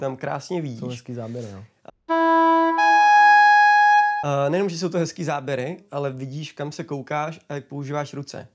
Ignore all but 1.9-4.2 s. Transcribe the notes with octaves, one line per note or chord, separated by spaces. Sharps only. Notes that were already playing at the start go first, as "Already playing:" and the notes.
E4
G#5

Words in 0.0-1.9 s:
tam krásně vidíš. Jsou hezký záběry, jo. Uh,